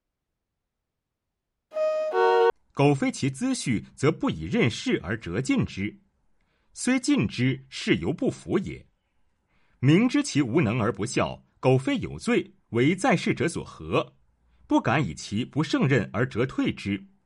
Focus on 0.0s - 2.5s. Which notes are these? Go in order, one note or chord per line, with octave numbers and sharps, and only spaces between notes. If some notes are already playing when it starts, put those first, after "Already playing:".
D#5
F#4 A#4